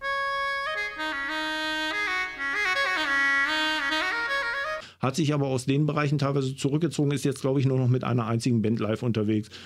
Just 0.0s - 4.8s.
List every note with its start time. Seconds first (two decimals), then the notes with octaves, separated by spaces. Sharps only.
0.03 C#5
0.67 D#5
0.76 G#4
0.98 D#4
1.13 C#4
1.29 D#4
1.92 G#4
2.08 F#4
2.39 C#4
2.55 G#4
2.66 F#4
2.75 C#5
2.87 F#4
2.97 D#4
3.07 C#4
3.49 D#4
3.81 C#4
3.91 D#4
4.02 F#4
4.12 A#4
4.28 C#5
4.43 A#4
4.54 C#5
4.65 D#5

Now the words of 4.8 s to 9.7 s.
hat sich aber aus den Bereichen teilweise zurückgezogen, ist jetzt, glaube ich, nur noch mit einer einzigen Band live unterwegs.